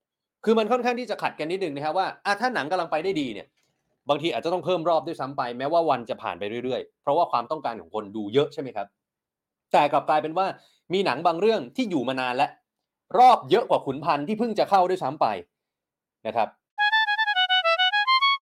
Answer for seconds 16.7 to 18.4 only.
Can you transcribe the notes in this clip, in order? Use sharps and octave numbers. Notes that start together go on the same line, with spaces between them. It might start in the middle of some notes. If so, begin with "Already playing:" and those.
G#5
A5
G#5
A5
G#5
F#5
F#5
E5
F#5
G#5
C6
C#6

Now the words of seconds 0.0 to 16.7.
คือมันค่อนข้างที่จะขัดกันนิดนึงนะครับว่าอะถ้าหนังกำลังไปได้ดีเนี่ยบางทีอาจจะต้องเพิ่มรอบด้วยซ้ำไปแม้ว่าวันจะผ่านไปเรื่อยๆ เพราะว่าความต้องการของคนดูเยอะใช่ไหมครับแต่กลับกลายเป็นว่ามีหนังบางเรื่องที่อยู่มานานแล้วรอบเยอะกว่าขุนพันธ์ที่เพิ่งจะเข้าด้วยซ้ำไปนะครับ